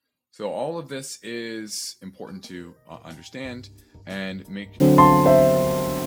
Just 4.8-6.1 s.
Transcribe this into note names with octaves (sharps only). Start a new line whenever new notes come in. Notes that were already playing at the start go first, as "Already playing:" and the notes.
Already playing: D3 F#3 C4
A5 C6
C5 E5